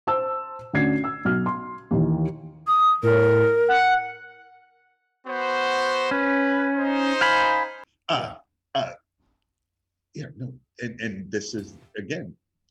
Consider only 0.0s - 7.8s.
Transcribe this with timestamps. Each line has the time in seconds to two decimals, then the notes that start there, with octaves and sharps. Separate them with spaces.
0.07 C5 A5 E6
0.73 D2 C#4 D4 G#6 C7
1.04 E6
1.25 B1 F6
1.46 C6
1.91 D#2 D#3 E3
2.67 D#6
3.03 A2 A#4
3.68 F#5
5.27 B3 F#4 C5
6.11 C#4 B4
6.76 D#4 C5
7.21 F5 G#5 B5